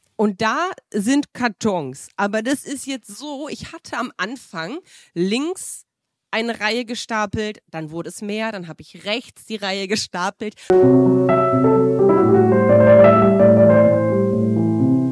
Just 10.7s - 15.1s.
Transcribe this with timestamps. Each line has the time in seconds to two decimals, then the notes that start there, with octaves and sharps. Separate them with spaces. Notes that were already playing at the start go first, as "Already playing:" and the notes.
Already playing: F#3 F#4
10.82 C3
11.06 F#3
11.29 F#3 E5
11.52 C3
11.64 A4
11.76 F#3
11.99 G3 G4
12.09 E4
12.17 F#4
12.22 A2
12.29 G4
12.34 F#4
12.46 G3
12.52 C5
12.69 A2 D5
12.80 C5
12.87 D5
12.93 G3
12.99 D5
13.04 E5
13.16 G3
13.22 E5
13.39 A2 D5
13.57 D5
13.62 E3
13.69 C5
13.74 D5
13.86 A2
13.92 C5
14.10 G3
14.33 A2
14.56 E3
14.80 C3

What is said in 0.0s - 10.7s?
Und da sind Kartons. Aber das ist jetzt so, ich hatte am Anfang links eine Reihe gestapelt, dann wurde es mehr, dann habe ich rechts die Reihe gestapelt